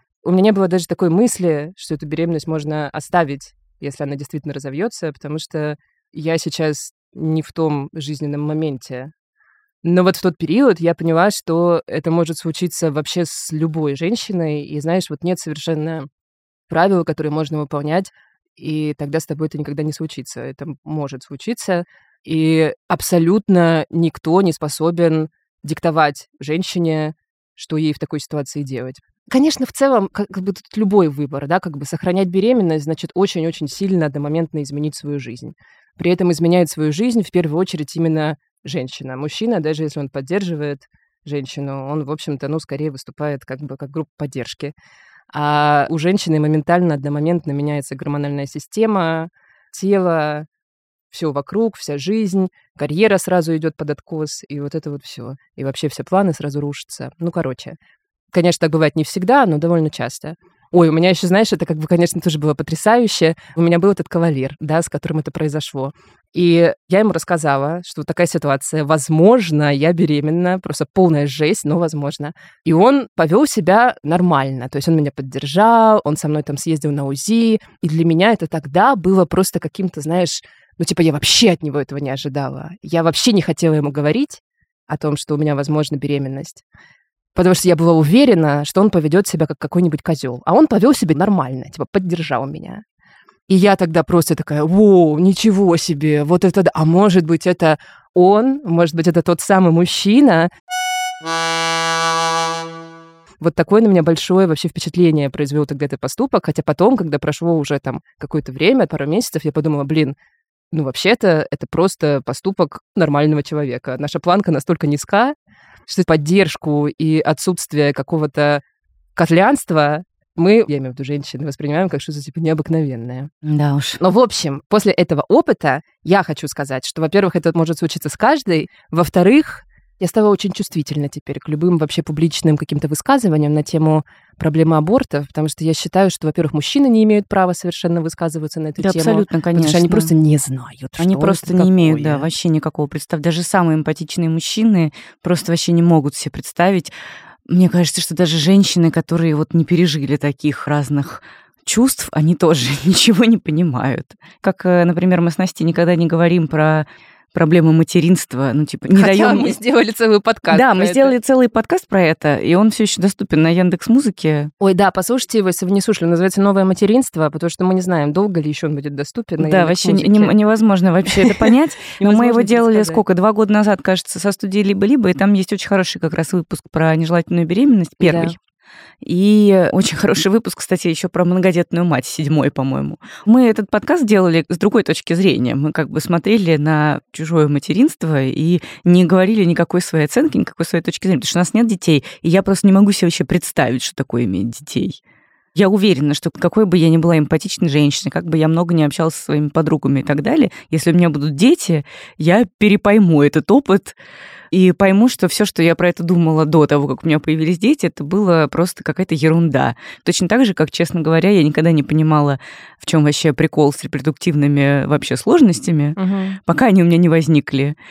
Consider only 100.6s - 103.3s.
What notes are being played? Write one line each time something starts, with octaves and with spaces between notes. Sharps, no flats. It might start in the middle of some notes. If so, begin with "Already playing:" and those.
F#5
E3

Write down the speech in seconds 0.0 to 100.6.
У меня не было даже такой мысли, что эту беременность можно оставить, если она действительно разовьется, потому что я сейчас не в том жизненном моменте, но вот в тот период я поняла, что это может случиться вообще с любой женщиной. И знаешь, вот нет совершенно правил, которые можно выполнять, и тогда с тобой это никогда не случится. Это может случиться. И абсолютно никто не способен диктовать женщине, что ей в такой ситуации делать. Конечно, в целом, как бы тут любой выбор, да, как бы сохранять беременность, значит, очень-очень сильно одномоментно изменить свою жизнь. При этом изменяет свою жизнь в первую очередь именно женщина. Мужчина, даже если он поддерживает женщину, он, в общем-то, ну, скорее выступает как бы как группа поддержки. А у женщины моментально, одномоментно меняется гормональная система, тело, все вокруг, вся жизнь, карьера сразу идет под откос, и вот это вот все. И вообще все планы сразу рушатся. Ну, короче. Конечно, так бывает не всегда, но довольно часто. Ой, у меня еще, знаешь, это как бы, конечно, тоже было потрясающе. У меня был этот кавалер, да, с которым это произошло. И я ему рассказала, что вот такая ситуация, возможно, я беременна, просто полная жесть, но возможно. И он повел себя нормально, то есть он меня поддержал, он со мной там съездил на УЗИ, и для меня это тогда было просто каким-то, знаешь, ну типа я вообще от него этого не ожидала. Я вообще не хотела ему говорить о том, что у меня возможна беременность. Потому что я была уверена, что он поведет себя как какой-нибудь козел. А он повел себя нормально, типа поддержал меня. И я тогда просто такая, воу, ничего себе, вот это, а может быть, это он, может быть, это тот самый мужчина.